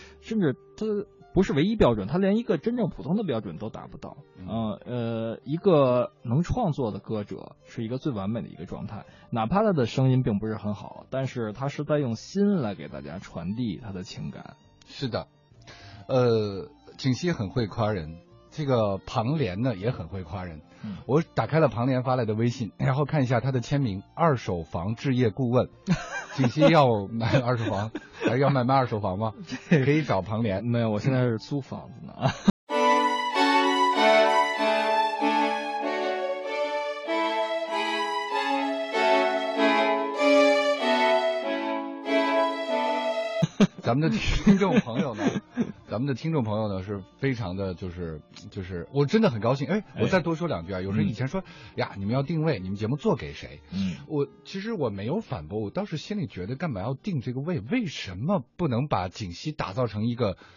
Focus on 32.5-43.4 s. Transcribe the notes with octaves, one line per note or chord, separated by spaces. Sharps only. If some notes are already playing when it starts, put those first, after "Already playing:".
B3 D4 A4 B5
C#4 F#4 A4 A5
B5
A3 D4 F#4 A4 F#5
B5
A3 D4 G#4 A5
A3 D4 A4 G#5
A3 D4 F#4 C#5
D4 A4 D5
A3 E4 A4 E5
A3 E4 G#4 B5
C#4 G#4 A5
E5
A3 C#4 F#4 A4
A3 C#4 E4 G#4
C#4 G#4 D5
B3 F#4 A4 E5
A3 C#4 E4
A3 C#4 E4 G#4 E5
E5
B3 D4 A4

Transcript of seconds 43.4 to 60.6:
咱们的听众朋友呢，咱们的听众朋友呢是非常的，就是就是，我真的很高兴。哎，我再多说两句啊，有时候以前说呀，你们要定位，你们节目做给谁？嗯，我其实我没有反驳，我倒是心里觉得，干嘛要定这个位？为什么不能把景熙打造成一个